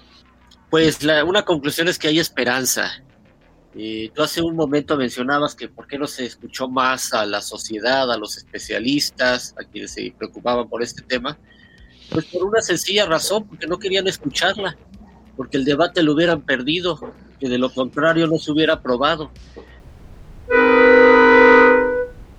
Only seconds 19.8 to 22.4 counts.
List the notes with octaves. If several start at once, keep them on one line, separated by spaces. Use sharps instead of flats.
C4 D#4 G#4 A#4 B4